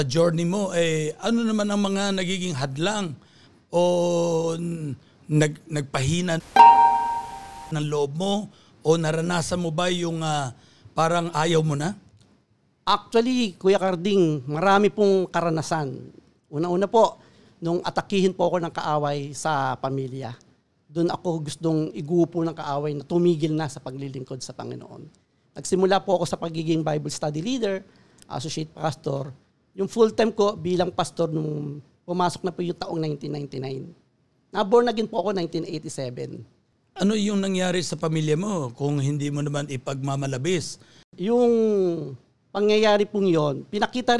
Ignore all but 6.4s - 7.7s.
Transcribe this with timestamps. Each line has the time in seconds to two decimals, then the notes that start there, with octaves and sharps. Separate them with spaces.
6.56 G5 A#5